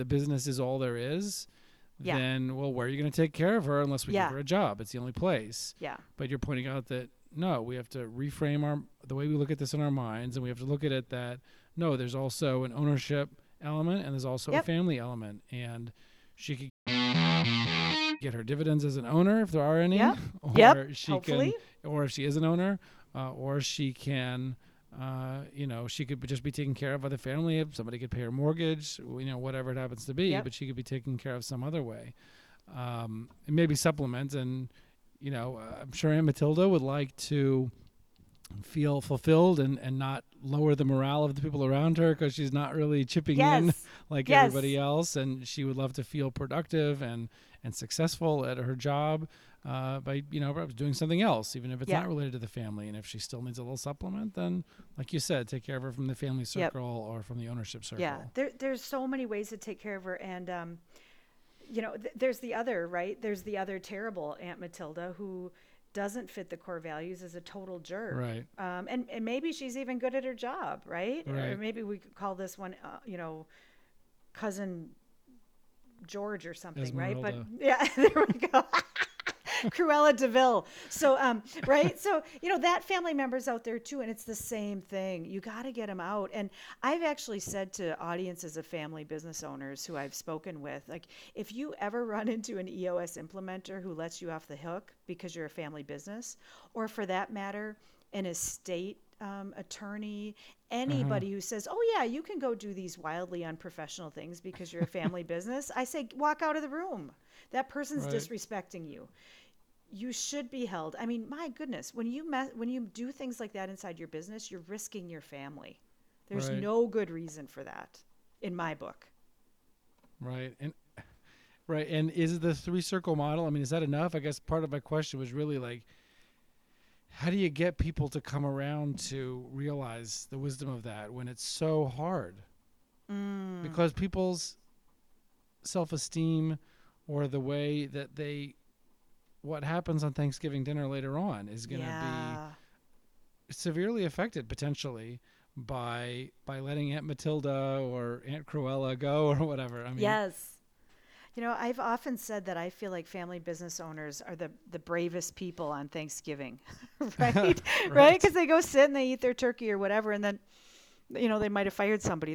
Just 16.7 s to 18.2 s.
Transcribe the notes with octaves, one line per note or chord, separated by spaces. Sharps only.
B2
E2
A#2
E2
D#4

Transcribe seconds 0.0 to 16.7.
the business is all there is, Yeah. then well, where are you going to take care of her unless we Yeah. give her a job? It's the only place. Yeah. But you're pointing out that no, we have to reframe our the way we look at this in our minds, and we have to look at it that no, there's also an ownership element, and there's also Yep. a family element, and she could